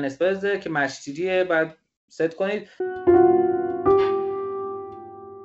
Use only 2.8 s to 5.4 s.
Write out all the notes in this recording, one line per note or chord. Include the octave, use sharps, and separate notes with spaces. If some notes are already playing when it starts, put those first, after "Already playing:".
Already playing: F#4
F4
F#4
G4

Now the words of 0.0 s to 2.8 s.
اسپرزه که مشتریه. بعد ست کنید.